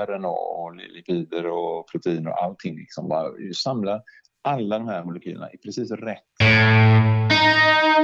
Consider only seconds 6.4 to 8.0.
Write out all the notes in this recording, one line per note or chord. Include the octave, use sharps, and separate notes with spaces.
A2
D#4